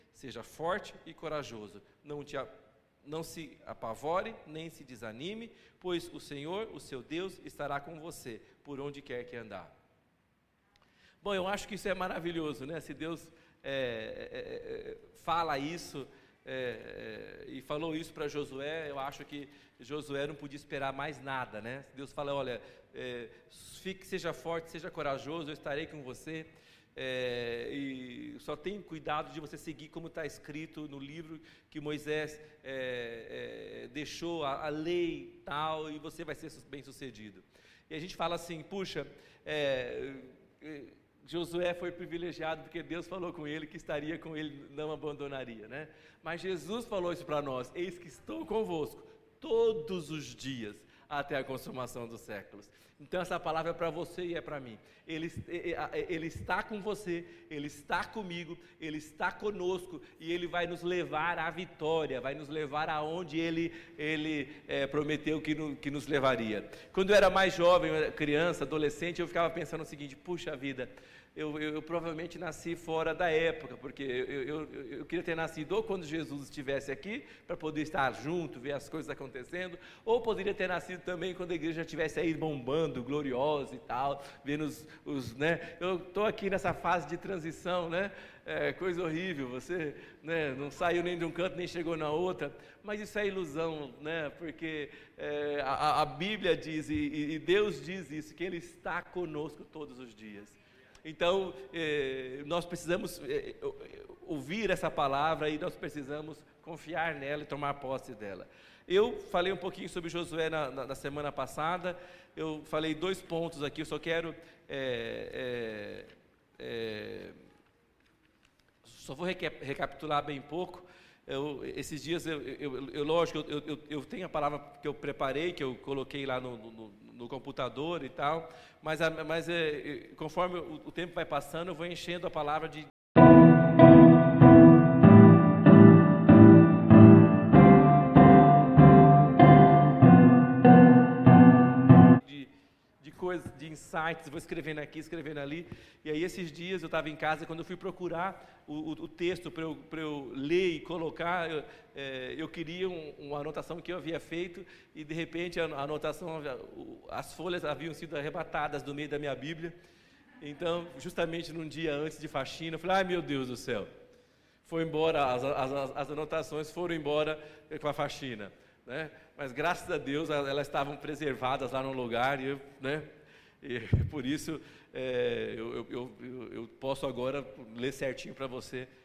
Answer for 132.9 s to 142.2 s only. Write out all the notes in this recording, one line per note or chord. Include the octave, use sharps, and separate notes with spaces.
D2 C3 E3 B3 E4
D2 C3 E3 B3 E4
D2 C3 E3 B3 E4
A2 E3 G3 D4
A2 E3 G3 D4
A2 E3 G3 D4
A2 E3 G3 D4
D2 D3 G3 C4 F4
D2 D3 G3 C4 F4
D2 D3 G3 C4 F4
D2 D3 G3 C4 F4
C3 F3 B3
C3 F3 B3
C3 F3 B3
C3 F3 B3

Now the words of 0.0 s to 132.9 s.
Seja forte e corajoso. Não, te, não se apavore, nem se desanime, pois o Senhor, o seu Deus, estará com você por onde quer que andar. Bom, eu acho que isso é maravilhoso, né? Se Deus é, é, é fala isso é, é, e falou isso para Josué, eu acho que Josué não podia esperar mais nada, né? Deus fala, olha, é, fique, seja forte, seja corajoso, eu estarei com você. É, e só tenha cuidado de você seguir como está escrito no livro que Moisés é, é, deixou a, a, lei tal e você vai ser bem sucedido. E a gente fala assim, puxa, é, é, Josué foi privilegiado porque Deus falou com ele que estaria com ele, não abandonaria, né? Mas Jesus falou isso para nós: Eis que estou convosco todos os dias até a consumação dos séculos. Então essa palavra é para você e é para mim. Ele, ele está com você, ele está comigo, ele está conosco e ele vai nos levar à vitória, vai nos levar aonde ele, ele é, prometeu que, no, que nos levaria. Quando eu era mais jovem, criança, adolescente, eu ficava pensando o seguinte: puxa vida eu, eu, eu, provavelmente nasci fora da época, porque eu, eu, queria ter nascido ou quando Jesus estivesse aqui, para poder estar junto, ver as coisas acontecendo, ou poderia ter nascido também quando a igreja estivesse aí bombando, gloriosa e tal, vendo os, os né? Eu estou aqui nessa fase de transição, né? É, coisa horrível, você né, não saiu nem de um canto, nem chegou na outra, mas isso é ilusão, né? Porque é, a, a, Bíblia diz, e, e Deus diz isso, que Ele está conosco todos os dias. Então, eh, nós precisamos eh, ouvir essa palavra e nós precisamos confiar nela e tomar posse dela. Eu falei um pouquinho sobre Josué na, na, na semana passada, eu falei dois pontos aqui, eu só quero. Só vou recapitular bem pouco. Eu, esses dias, eu, eu, eu lógico, eu, eu, tenho a palavra que eu preparei, que eu coloquei lá no, no, no computador e tal, mas, mas é, conforme o, o, tempo vai passando, eu vou enchendo a palavra de,